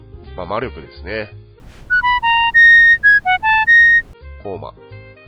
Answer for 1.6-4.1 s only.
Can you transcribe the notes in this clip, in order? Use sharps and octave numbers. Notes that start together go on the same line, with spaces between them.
F#6
B5
A#5
A#6
G#6
F#5
A5
A#6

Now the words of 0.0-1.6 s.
まあ魔力ですね、